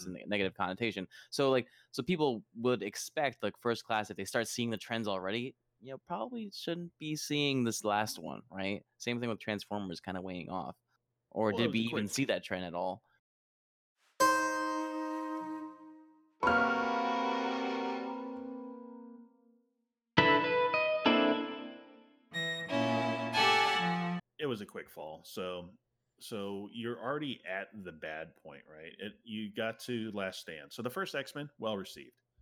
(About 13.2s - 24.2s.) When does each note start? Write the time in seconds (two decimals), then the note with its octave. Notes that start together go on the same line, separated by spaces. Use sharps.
14.20 D#4 C5
16.43 G3 A#3 C4 F#4 A#4 B4 C#6 F6
20.18 D4 E4 A4 B4 B5
20.44 B4
20.74 D#5
21.06 A#3 C4 D4 E4 A4
22.32 E3 A#6
22.69 A#2 C#4 E4
23.33 G4 A4 D5 F#5 G#5 A5
23.77 F3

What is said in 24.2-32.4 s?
it was a quick fall. So so you're already at the bad point, right? It, you got to Last Stand. So the first X Men, well received.